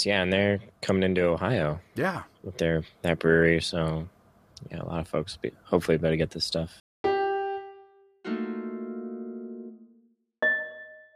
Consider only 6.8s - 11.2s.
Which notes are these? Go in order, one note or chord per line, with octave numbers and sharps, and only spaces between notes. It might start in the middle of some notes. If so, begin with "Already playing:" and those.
G4
A3 A#3 D#4 F4 F#4
D#5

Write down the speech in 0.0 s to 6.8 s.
Yeah. And they're coming into Ohio Yeah. with their that brewery. So, yeah, a lot of folks be, hopefully better get this stuff.